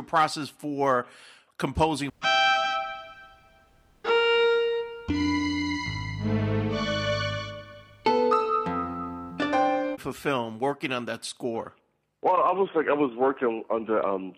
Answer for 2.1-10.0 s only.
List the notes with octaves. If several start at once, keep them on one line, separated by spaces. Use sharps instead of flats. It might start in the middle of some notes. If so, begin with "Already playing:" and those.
E5 G5
A#4
F2 D4 B5 C7
G#1
G#2 A3
D5 C#6 F#6
B3 A4
D#6 E6
F2
D4 D5
C5 G5